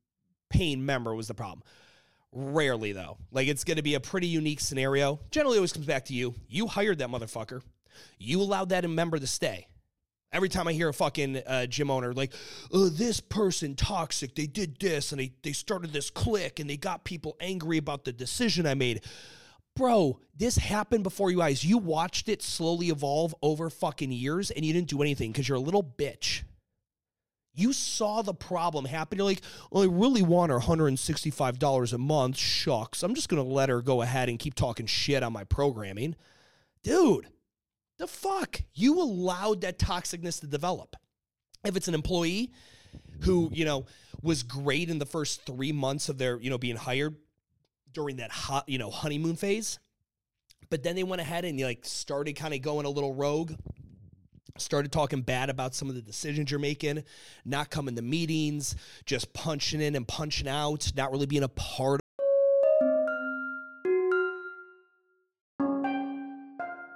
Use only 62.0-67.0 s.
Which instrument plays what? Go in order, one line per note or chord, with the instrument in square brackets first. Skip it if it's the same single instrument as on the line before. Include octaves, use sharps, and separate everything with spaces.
[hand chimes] C#5
D#5
C4
F6
F#4
F6
[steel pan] C#4
G5
F5